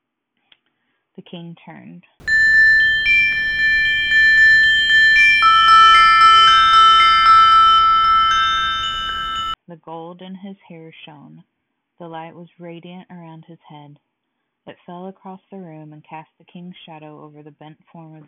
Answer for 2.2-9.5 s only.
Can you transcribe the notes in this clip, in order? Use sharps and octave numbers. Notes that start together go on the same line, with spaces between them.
A6
A6
G7
D7
A6
A6
G7
A6
A6
G7
A6
D7
E6
E6
C7
E6
G6
E6
C7
E6
E6
E6
E6
G6
G6
F#7
G6
F#7